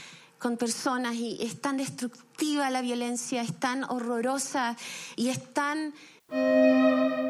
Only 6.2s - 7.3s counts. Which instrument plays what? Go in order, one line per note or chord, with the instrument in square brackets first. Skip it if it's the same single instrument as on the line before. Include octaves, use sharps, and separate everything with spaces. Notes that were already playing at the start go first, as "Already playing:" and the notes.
[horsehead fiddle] C4 D#5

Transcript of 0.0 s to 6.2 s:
con personas y es tan destructiva la violencia, es tan horrorosa y es tan